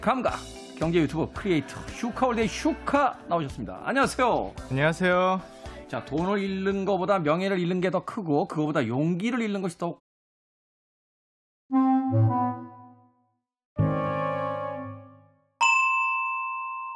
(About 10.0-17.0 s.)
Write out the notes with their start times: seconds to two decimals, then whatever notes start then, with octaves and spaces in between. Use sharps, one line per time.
11.73 C4
12.10 A2
12.28 B3
13.79 G#2 D#3 C4 C#4 C#5 D5
15.61 A#5 C6 E7